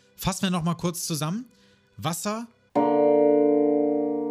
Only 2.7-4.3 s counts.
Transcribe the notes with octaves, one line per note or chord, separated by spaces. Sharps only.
D3 A#3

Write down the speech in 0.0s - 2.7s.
Fassen wir nochmal kurz zusammen. Wasser